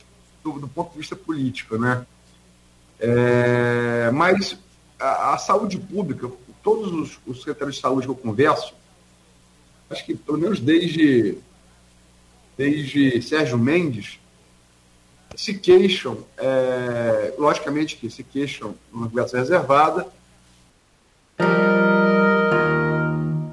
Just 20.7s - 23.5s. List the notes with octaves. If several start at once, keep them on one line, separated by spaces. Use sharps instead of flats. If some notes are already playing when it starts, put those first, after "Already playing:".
F3 G3 A#4 D#5
D#2 F4